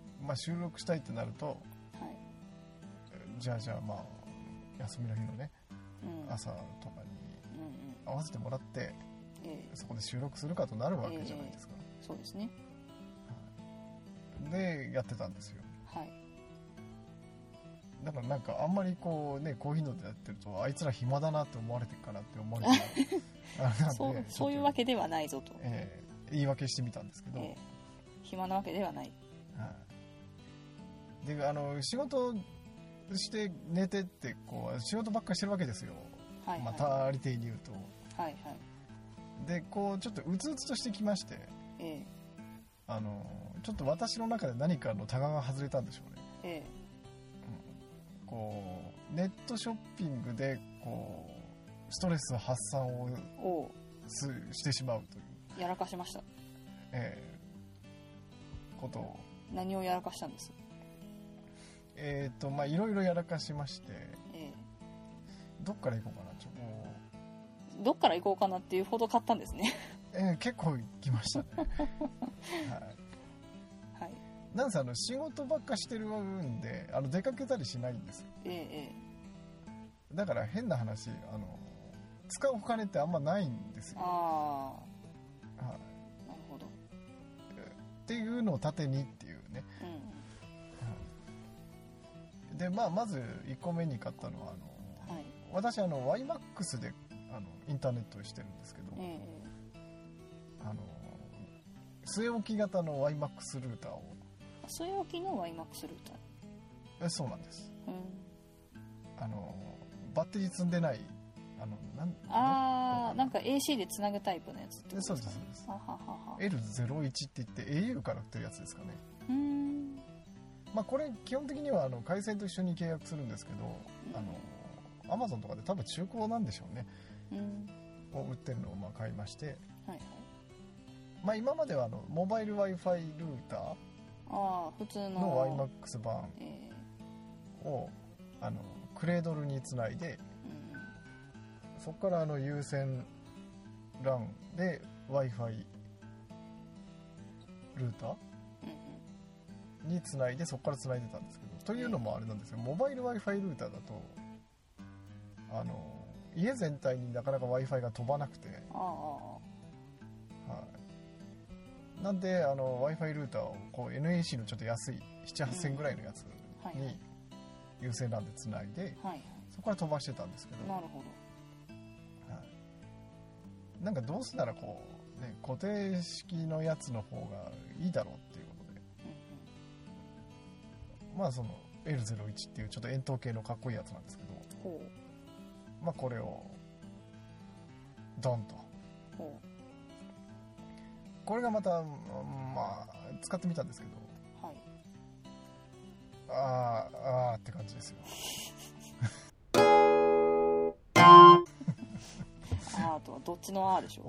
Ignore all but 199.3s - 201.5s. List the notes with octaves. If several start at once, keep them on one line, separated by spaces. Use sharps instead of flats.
E2 G#4
D#3 F3 F4 C6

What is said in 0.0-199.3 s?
まあ、収録したいってなるとはい。じゃあじゃあまあ休みの日のねうん。朝とかにうんうん。合わせてもらってええ。そこで収録するかとなるわけじゃないですか、そうですね。でやってたんですよ。はい。だからなんかあんまりこうね高頻度でやってるとあいつら暇だなって思われてるかなって思われてそうそういうわけではないぞと、えー言い訳してみたんですけど、ええ。暇なわけではない。はい、であの仕事して寝てってこう仕事ばっかりしてるわけですよ、はいはい、またありていに言うと。はいはい。でこうちょっとうつうつとしてきましてええ。あのちょっと私の中で何かのタガが外れたんでしょうね。えこうネットショッピングでこうストレス発散をすしてしまうという、やらかしました。えーことを。何をやらかしたんです？えっ、とまあいろいろやらかしまして。えどっから行こうかなちょどっから行こうかなっていうほど買ったんですね。う、 えー結構行きましたね、はい、はい。なんせあの仕事ばっかしてるんであの出かけたりしないんですよ。えええだから変な話あの使うお金ってあんまないんですえよ、あはい、あなるほど。っていうのを盾にっていうね。うん でまあまず1個目に買ったのはあのはい。私あの YMAX で あのインターネットをしてるんですけど、えあの 据え置き型の YMAX ルーターを。え据え置きの YMAX ルー タえそうなんです。ーうん。あのバッテリー積んでない あのなんああなんかか AC でつなぐタイプのやつってそうですすそうです。あははは。L01 って言って au から売ってるやつですかね。うーんまあこれ基本的にはあの回線と一緒に契約するんですけど、あの Amazon とかで多分中古なんでしょうね。うん。を売ってるのをまあ買いまして。はいはい。まあ今まではあのモバイル w i f i ルーター。ああ普通の。の YMAX 版。えをあのクレードルにつないで。えうん。そこからあの有線 LAN で w i f i ルーター。うんにつないでそこからつないでたんですけどというのもあれなんですよ。モバイル w i f i ルーターだと あの 家全体になかなか w i f i が飛ばなくて、は い、なんで w i f i ルーターをこう NEC のちょっと安い78000ぐらいのやつ に 有線 LAN でつないではい そこから飛ばしてたんですけど、なるほど。はい、なんかどうせならこう、ね、固定式のやつの方がいいだろうまあその L01 っていうちょっと円筒形のかっこいいやつなんですけど まあこれをドンと。これがまたまあ使ってみたんですけどうはい。あーあーって感じですよ。